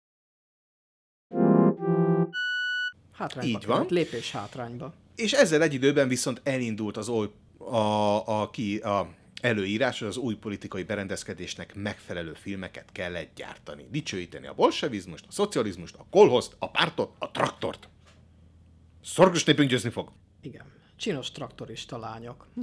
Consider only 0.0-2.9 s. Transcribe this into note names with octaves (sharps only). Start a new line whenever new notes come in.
E3 G3 G#3 A#3 C4 F4
E3 F3 G4
F#6